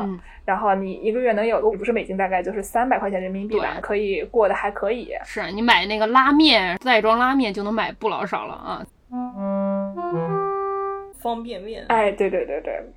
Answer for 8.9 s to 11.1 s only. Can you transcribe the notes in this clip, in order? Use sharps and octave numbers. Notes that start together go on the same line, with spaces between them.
B3
G3
F4
E3
G4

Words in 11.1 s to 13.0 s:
方便面，哎，对对对对，